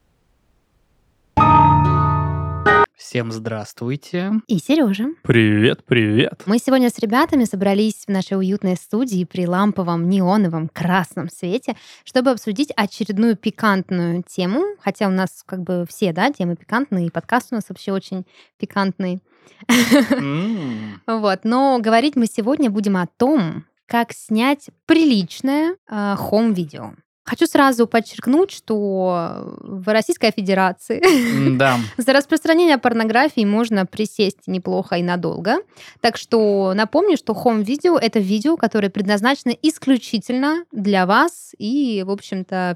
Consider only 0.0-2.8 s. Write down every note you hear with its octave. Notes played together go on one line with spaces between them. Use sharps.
F2 A2 D3 D#4 A5 D#6
A3 F#4
G3 A#3 G#4 A#4 G5 F#6 A#6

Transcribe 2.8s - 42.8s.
Всем здравствуйте. И Сережа. Привет, привет. Мы сегодня с ребятами собрались в нашей уютной студии при ламповом неоновом красном свете, чтобы обсудить очередную пикантную тему, хотя у нас как бы все, да, темы пикантные, и подкаст у нас вообще очень пикантный. Вот, но говорить мы сегодня будем о том, как снять приличное э, хом-видео. Хочу сразу подчеркнуть, что в Российской Федерации да. за распространение порнографии можно присесть неплохо и надолго. Так что напомню, что хом-видео— это видео, которое предназначено исключительно для вас и, в общем-то,